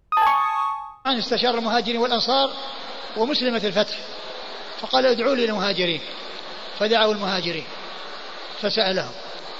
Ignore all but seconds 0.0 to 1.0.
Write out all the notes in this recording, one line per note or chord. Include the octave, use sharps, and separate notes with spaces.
G#5 A5 C#6 D#6